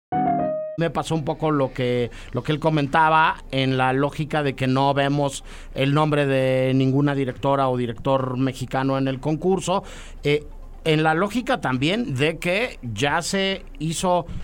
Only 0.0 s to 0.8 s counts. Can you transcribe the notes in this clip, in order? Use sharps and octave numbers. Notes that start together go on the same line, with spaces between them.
D#3 G3 C4 F#5
F5
D#5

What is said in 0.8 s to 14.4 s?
me pasó un poco lo que, lo que él comentaba en la lógica de que no vemos el nombre de ninguna directora o director mexicano en el concurso. Eh, en la lógica también de que ya se hizo